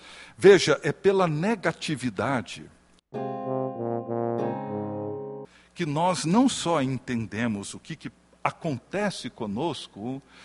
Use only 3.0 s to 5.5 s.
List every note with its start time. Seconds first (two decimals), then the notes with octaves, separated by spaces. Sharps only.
3.13 C3 G#3 C4 F4
3.45 C3
3.76 A#2
4.07 A#2
4.38 C#3 G#3 C4 D#4 G#4
4.69 G#2